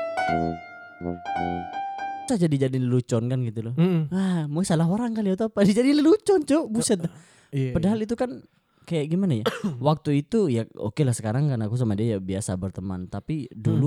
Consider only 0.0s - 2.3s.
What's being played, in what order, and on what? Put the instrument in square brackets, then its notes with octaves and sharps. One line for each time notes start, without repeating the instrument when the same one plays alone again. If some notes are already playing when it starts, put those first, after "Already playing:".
Already playing: [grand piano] E5
F#5
[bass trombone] E2 [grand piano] F5
[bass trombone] F2
[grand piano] G5
[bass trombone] F2 [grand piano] F#5
[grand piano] G5
G5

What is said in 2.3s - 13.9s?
aja dijadiin lelucon kan gitu loh mm, mm. Wah, mau salah orang kali atau apa? Dijadiin lelucon, Cuk. Buset. Iya, Padahal itu kan kayak gimana ya? Waktu itu ya oke lah sekarang kan aku sama dia ya biasa berteman, tapi dulu